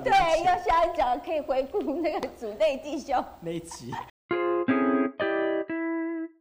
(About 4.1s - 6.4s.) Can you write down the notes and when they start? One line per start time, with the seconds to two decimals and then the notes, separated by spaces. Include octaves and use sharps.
4.31 F4 G#4 A#4 C5
4.68 C4 C#4 E4 G#4 A4
5.20 E4 G4 D5 D#5
5.69 E4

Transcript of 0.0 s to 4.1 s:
对，右下角可以回顾那个主内弟兄 那一集，